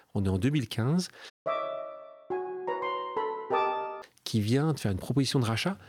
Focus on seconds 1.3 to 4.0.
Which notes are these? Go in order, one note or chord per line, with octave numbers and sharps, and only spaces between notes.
C#5 D#5 E5 D6
F#4 G#5
B4 C#5 A#5
C6
A4 B5
G4 A#4 D#5 A5 D6 D#6